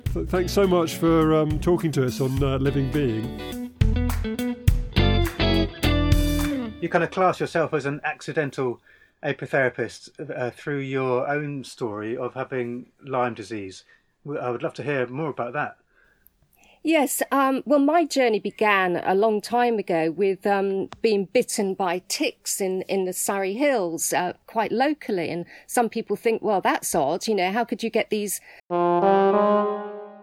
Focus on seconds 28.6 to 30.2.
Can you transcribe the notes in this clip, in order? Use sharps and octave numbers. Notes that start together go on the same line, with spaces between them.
F3
G3
G#3